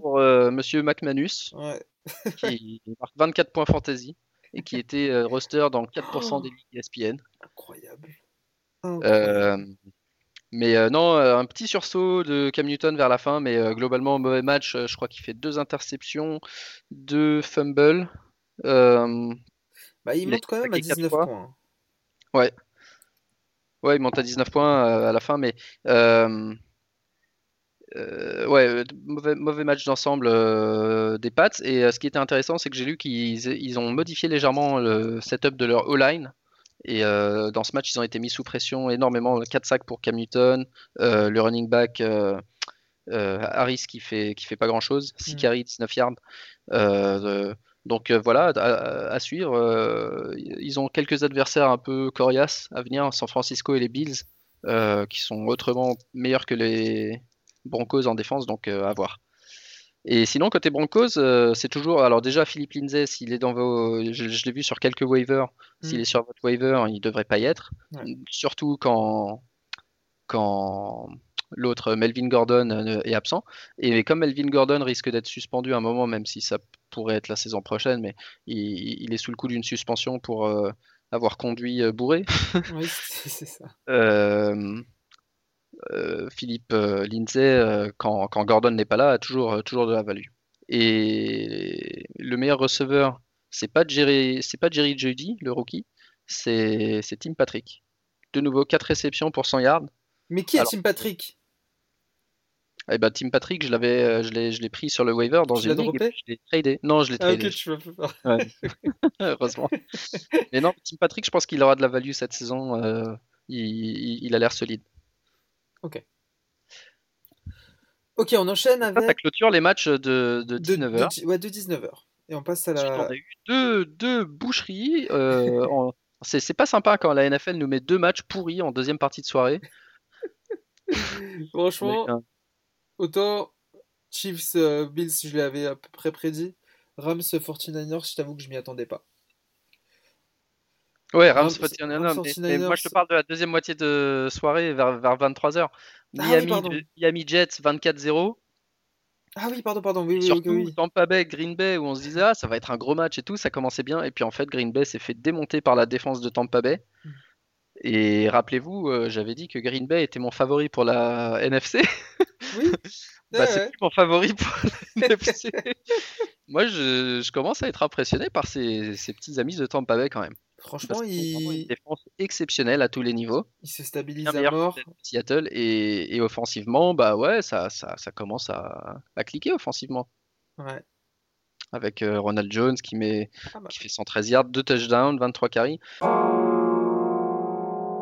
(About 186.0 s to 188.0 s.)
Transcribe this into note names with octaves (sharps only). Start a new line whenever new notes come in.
F3 F#3 G#3 A#3